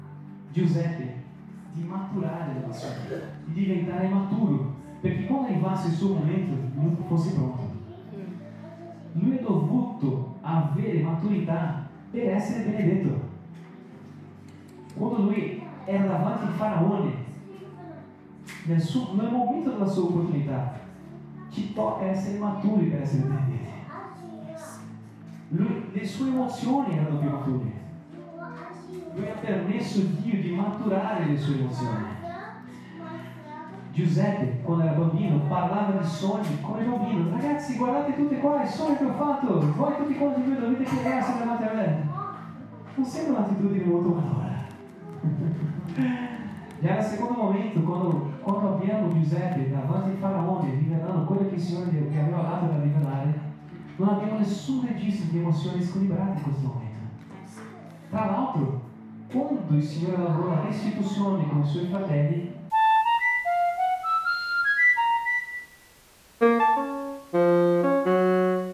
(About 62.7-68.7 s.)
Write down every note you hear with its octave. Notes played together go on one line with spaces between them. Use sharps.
A5
A#5
B6
F5
F#5
E6
F6
G#6
B6
A#5
B6
A#3
A5
C#4
F3
C#4
F#3